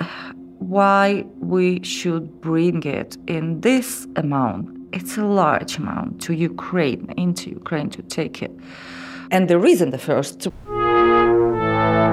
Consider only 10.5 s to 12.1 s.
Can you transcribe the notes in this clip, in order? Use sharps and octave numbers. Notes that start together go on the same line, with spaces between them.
A#2 G#4
A2 E3 A4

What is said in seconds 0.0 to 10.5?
why we should bring it in this amount. It's a large amount to Ukraine, into Ukraine to take it. And the reason, the first